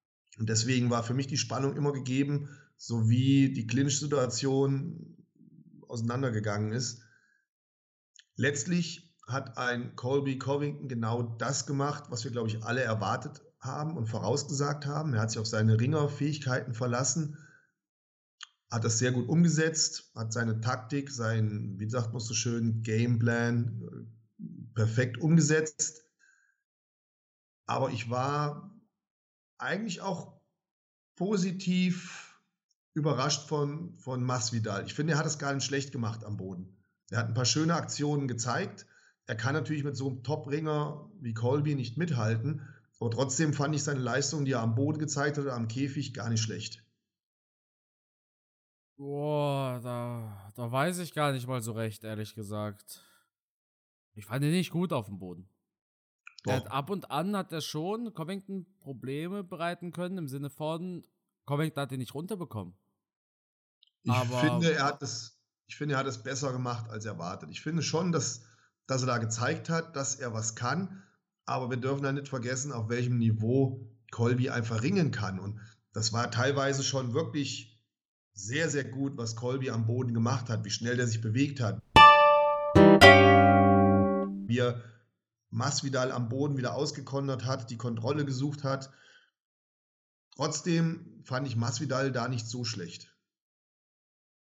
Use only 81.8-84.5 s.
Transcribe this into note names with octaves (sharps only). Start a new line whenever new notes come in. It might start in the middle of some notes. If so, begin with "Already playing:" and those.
D5 A5
E3 G3 D#4
G2 C#4 G4 F5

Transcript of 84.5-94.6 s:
wie er Masvidal am Boden wieder ausgekondert hat, die Kontrolle gesucht hat. Trotzdem fand ich Masvidal da nicht so schlecht.